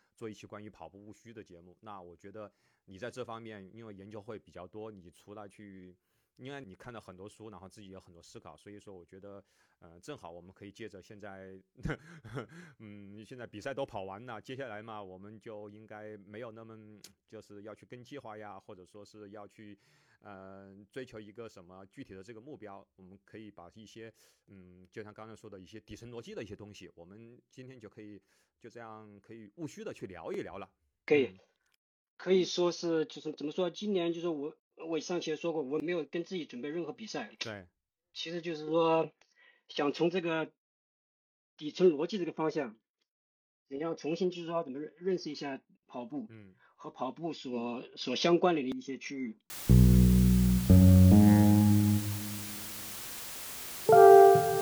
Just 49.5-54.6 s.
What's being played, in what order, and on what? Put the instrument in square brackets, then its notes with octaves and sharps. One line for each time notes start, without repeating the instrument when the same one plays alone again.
[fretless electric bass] B1
F#2
G#2
[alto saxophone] G4 [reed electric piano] A4 F5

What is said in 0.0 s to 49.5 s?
做一期关于跑步务虚的节目。那我觉得你在这方面，因为研究会比较多，你除了去。因为你看了很多书，然后自己有很多思考，所以说我觉得，呃，正好我们可以借着现在，嗯，现在比赛都跑完了，接下来嘛，我们就应该没有那么就是要去跟计划呀，或者说是要去，呃，追求一个什么具体的这个目标，我们可以把一些，嗯，就像刚才说的一些底层逻辑的一些东西，我们今天就可以就这样可以务虚的去聊一聊了。可以，可以说是就是怎么说，今年就是我。我上期也说过，我没有跟自己准备任何比赛。对，其实就是说，想从这个底层逻辑这个方向，怎样重新就是说怎么认认识一下跑步，嗯，和跑步所所相关联的一些区域。